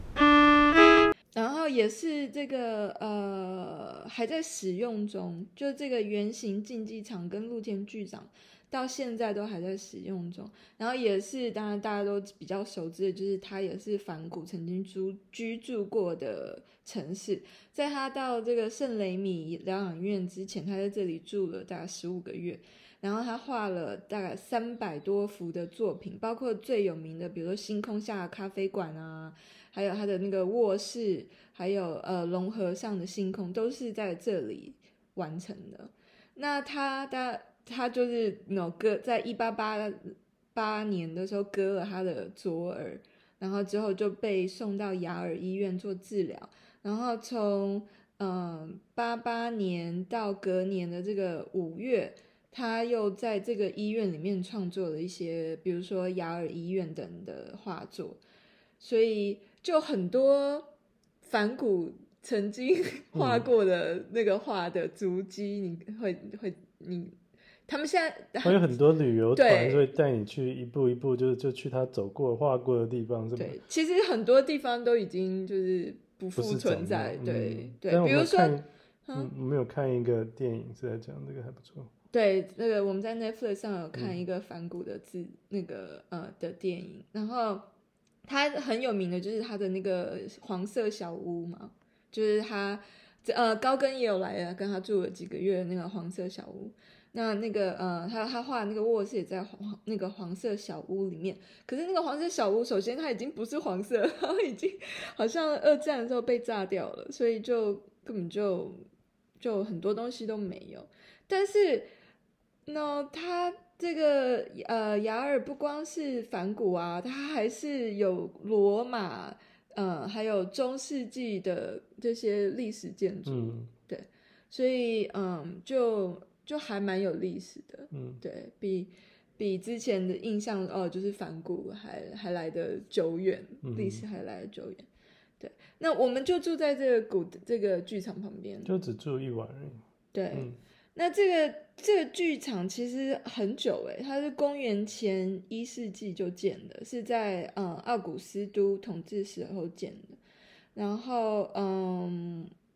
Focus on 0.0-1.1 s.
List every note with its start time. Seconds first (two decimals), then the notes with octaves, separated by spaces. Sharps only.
0.17 D4
0.74 E4 G#4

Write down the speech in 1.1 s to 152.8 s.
然后也是这个呃还在使用中，就这个圆形竞技场跟露天剧场。到现在都还在使用中，然后也是当然大家都比较熟知的，就是他也是梵谷曾经住居住过的城市。在他到这个圣雷米疗养院之前，他在这里住了大概十五个月，然后他画了大概三百多幅的作品，包括最有名的，比如说星空下的咖啡馆啊，还有他的那个卧室，还有呃龙河上的星空，都是在这里完成的。那他的。他就是那割，在一八八八年的时候割了他的左耳，然后之后就被送到雅尔医院做治疗，然后从嗯八八年到隔年的这个五月，他又在这个医院里面创作了一些，比如说雅尔医院等的画作，所以就很多梵谷曾经画过的那个画的足迹，你会会你。他们现在还有很多旅游团会带你去一步一步，就就去他走过画过的地方，是吗？对，其实很多地方都已经就是不复存在。对、嗯、对，比如说，嗯，我们有看一个电影是在讲这个还不错。对，那个我们在 Netflix 上有看一个梵谷的字，嗯、那个呃的电影，然后 他很有名的就是他的那个黄色小屋嘛，就是他。这呃高更也有来了，跟他住了几个月的那个黄色小屋。那那个呃，他他画那个卧室也在黄那个黄色小屋里面。可是那个黄色小屋，首先它已经不是黄色，然后已经好像二战的时候被炸掉了，所以就根本就就很多东西都没有。但是那他这个呃雅尔不光是反古啊，它还是有罗马呃还有中世纪的这些历史建筑，嗯，对，所以嗯就。就还蛮有历史的，嗯，对，比比之前的印象哦，就是反古还还来得久远，嗯、历史还来得久远。对，那我们就住在这个古这个剧场旁边，就只住一晚而已。对，嗯、那这个这个剧场其实很久诶，它是公元前一世纪就建的，是在嗯奥古斯都统治时候建的，然后嗯